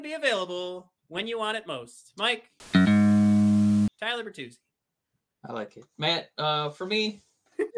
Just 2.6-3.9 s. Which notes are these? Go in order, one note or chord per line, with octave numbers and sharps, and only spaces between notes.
F#2
G#2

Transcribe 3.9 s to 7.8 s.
Tyler Bertuzzi. I like it, Matt. Uh, for me,